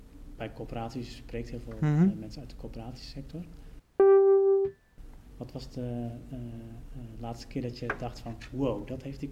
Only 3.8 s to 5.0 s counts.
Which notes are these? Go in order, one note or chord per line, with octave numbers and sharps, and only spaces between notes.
G4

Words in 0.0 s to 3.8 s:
bij corporaties spreekt heel veel mm -hmm. uh, mensen uit de coöperatiesector.